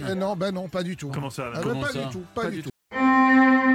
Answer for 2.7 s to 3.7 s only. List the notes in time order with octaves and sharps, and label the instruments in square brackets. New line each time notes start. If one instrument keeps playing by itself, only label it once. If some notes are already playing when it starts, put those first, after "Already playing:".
[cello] C4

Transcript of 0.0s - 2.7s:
Euh, non, ben non, pas du tout. Comment ça ah Comment pas ça du tout, pas, Pas du du tout.